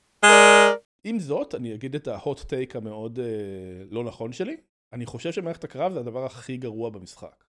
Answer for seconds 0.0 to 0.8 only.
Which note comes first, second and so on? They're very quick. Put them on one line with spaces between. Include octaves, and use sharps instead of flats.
G#3 A#4 D5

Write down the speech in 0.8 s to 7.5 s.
עם זאת, אני אגיד את ההוט טייק המאוד אה, לא נכון שלי. אני חושב שמערכת הקרב זה הדבר הכי גרוע במשחק.